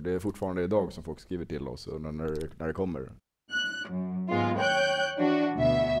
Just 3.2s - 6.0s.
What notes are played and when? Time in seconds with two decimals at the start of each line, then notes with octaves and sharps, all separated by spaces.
3.51 F#6
3.89 F#2
4.29 D#2 G#2 G#3 B3 F4
4.58 C#5 G5 F#6 G6
5.18 E3 D4 F#4
5.55 D2 B2 E5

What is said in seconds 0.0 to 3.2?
Det är fortfarande idag som folk skriver till oss och när, när, när det kommer.